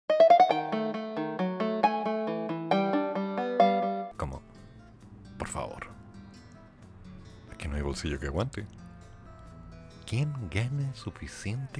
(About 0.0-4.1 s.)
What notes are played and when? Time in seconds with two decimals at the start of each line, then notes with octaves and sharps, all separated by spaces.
0.10 D#5
0.20 E5
0.30 F5
0.40 F#5
0.49 D#3 G5
0.72 A3
0.94 A3
1.17 D#3
1.39 F#3
1.60 A3
1.83 A3 G#5
2.05 A3
2.27 E3
2.49 E3
2.71 G3 G5
2.93 D4
3.15 G3
3.38 B3
3.60 G3 F5
3.82 G3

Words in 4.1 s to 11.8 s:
como, por favor. Es que no hay bolsillo que aguante. ¿Quién gana suficiente